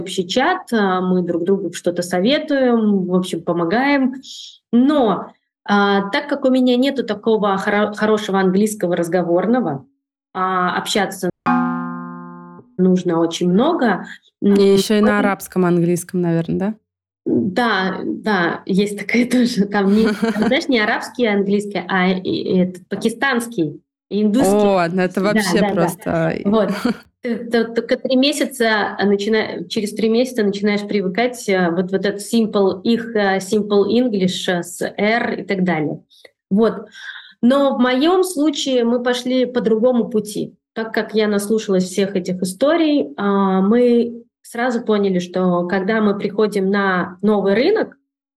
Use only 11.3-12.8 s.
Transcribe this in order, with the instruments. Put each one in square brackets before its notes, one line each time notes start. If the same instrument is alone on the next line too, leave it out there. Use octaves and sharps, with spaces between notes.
[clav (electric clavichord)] F3 [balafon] B3 G#5 C#6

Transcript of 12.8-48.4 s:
нужно очень много. Еще и на арабском, английском, наверное, да? Да, да, есть такая тоже. Там, не, там знаешь, не арабский, английский, а это, пакистанский, индусский. О, ну это вообще да, да, просто... Да. Вот. Только три месяца, начина... через три месяца начинаешь привыкать э, вот, вот этот simple, их э, simple English с R и так далее. Вот. Но в моем случае мы пошли по другому пути так как я наслушалась всех этих историй, а, мы сразу поняли, что когда мы приходим на новый рынок,